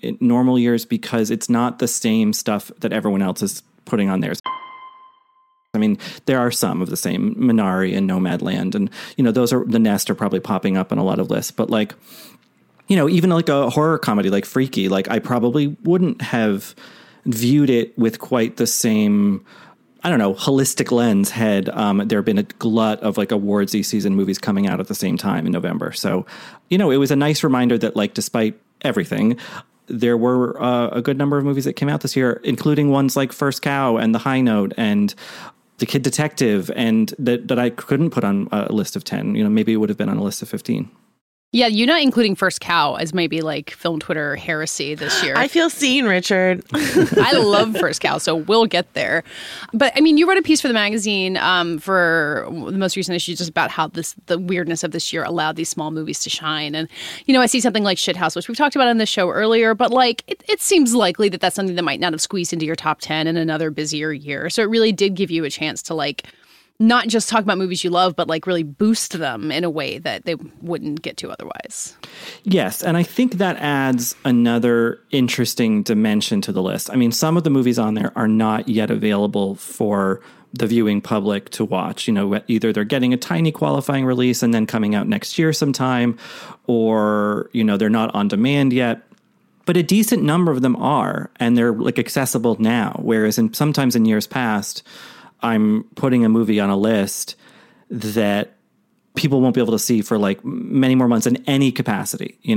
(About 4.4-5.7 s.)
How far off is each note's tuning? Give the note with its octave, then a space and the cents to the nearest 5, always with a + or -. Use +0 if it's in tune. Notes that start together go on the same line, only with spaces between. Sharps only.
C6 -10